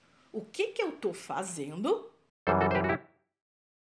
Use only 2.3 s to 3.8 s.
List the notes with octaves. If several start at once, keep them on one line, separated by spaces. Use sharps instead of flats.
F#2 E3 G3 A4 C5
F#4 A4
C5
G4 B4
F#4
E4 G4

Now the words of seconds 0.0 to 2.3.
o que, que eu estou fazendo